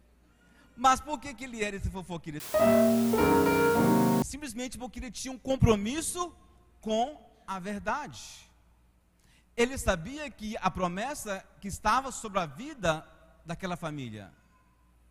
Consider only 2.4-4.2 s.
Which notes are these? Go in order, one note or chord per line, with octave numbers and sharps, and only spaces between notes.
D#5
A#2 G3 A#3 E5
A4
F#2 D#3 G#3 A#4
A#4
C3 D#3 F#3 A#3